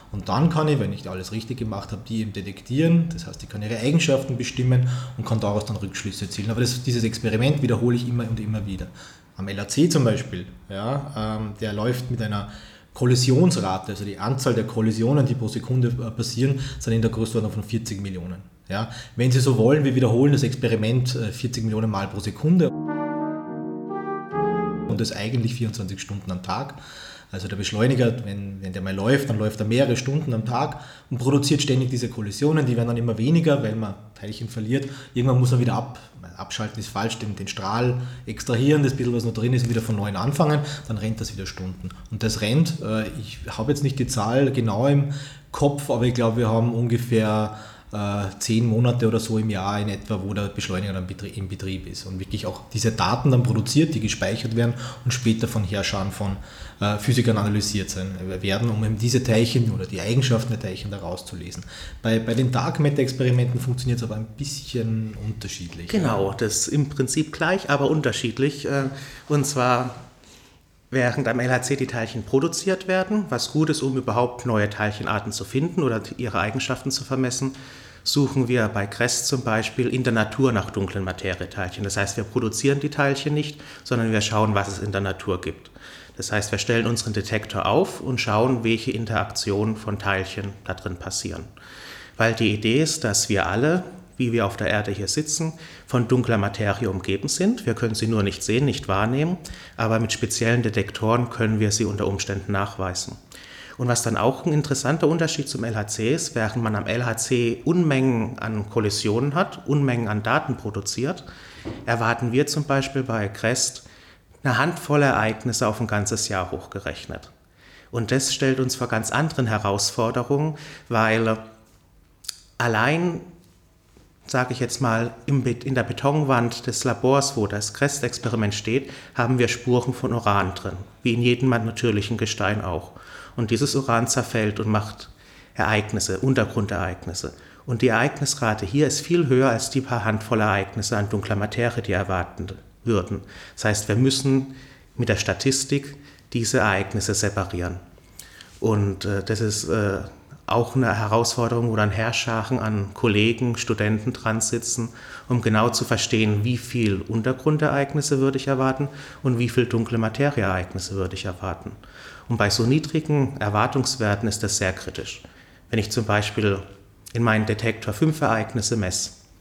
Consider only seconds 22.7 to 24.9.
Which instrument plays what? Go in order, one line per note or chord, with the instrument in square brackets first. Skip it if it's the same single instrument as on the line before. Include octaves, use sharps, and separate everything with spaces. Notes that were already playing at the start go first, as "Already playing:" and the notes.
Already playing: [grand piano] D#3 F#3 A#3
[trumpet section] D4
D#4
[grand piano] D#3 F#3 A#3
[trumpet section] G4
[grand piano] D#2 D3 F3 A3 [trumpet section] G#4